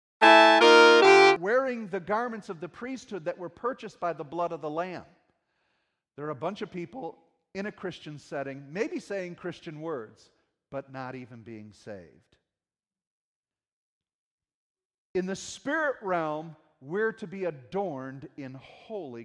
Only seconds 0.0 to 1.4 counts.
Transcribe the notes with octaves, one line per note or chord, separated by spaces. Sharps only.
A3 E4 E5 G#5 A5
A#3 D#4 F4 A#4
D3 F4 G4